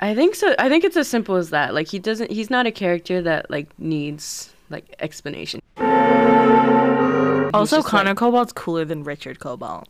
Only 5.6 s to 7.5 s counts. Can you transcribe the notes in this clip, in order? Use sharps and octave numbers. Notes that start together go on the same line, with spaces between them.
C#3 F#3 A#3 C4 A4 A#4
G2 D3 G#4 C#5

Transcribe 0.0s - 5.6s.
I think so. I think it's as simple as that. Like he doesn't he's not a character that like needs like explanation.